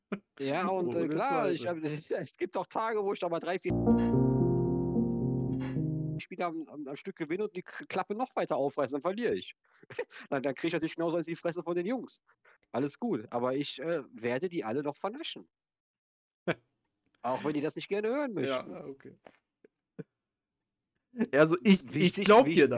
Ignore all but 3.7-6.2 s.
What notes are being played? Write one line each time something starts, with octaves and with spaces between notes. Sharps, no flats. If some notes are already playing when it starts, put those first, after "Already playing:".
Already playing: A#1
A#3
C3
F3
C3
A#3
C3
C3
D#3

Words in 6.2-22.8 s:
Spiele am, am, am Stück gewinne und die Klappe noch weiter aufreißen, dann verliere ich. dann, dann kriege ich natürlich genauso als die Fresse von den Jungs. Alles gut, aber ich äh, werde die alle noch vernaschen. Auch wenn die das nicht gerne hören möchten. Ja, okay. Also ich, wichtig, ich glaube dir das.